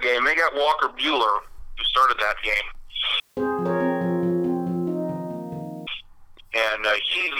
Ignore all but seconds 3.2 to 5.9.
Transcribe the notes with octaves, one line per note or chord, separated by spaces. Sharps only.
C4 G#4 C5
F3
A#4 C#5
C4
F3
F3
C4
F3
D#4
D#3
A#3
D#3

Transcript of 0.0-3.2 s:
game, they got Walker Buehler, who started that game.